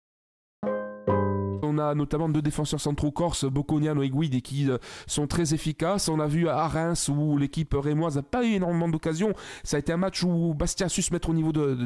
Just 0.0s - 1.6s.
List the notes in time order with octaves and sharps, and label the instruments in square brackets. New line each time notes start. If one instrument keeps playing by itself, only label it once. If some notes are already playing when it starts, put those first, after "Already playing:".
[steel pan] G#3 C5
[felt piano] G2 B5 [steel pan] G#4 C5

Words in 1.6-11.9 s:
On a notamment deux défenseurs centraux corse, Boconian et Guide, qui euh, sont très efficaces. On a vu à Reims où l'équipe rémoise n'a pas eu énormément d'occasions. Ça a été un match où Bastia a su se mettre au niveau de, de-